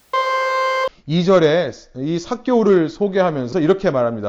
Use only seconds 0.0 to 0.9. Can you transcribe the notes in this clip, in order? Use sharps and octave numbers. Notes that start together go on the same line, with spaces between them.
C5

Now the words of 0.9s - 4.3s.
2절에 이 사케오를 소개하면서 이렇게 말합니다.